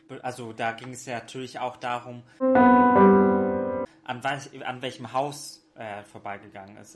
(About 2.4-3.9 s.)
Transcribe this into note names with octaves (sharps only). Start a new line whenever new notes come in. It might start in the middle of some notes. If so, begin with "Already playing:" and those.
Already playing: C4
B3
G3